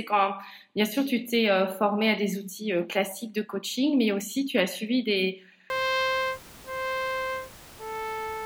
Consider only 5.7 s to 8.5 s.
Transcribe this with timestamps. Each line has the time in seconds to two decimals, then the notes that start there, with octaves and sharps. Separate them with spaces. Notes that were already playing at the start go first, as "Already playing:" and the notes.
Already playing: C5
6.67 C5
7.81 A4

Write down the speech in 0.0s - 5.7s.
quand, bien sûr, tu t'es euh, formé à des outils classiques de coaching, mais aussi tu as suivi des,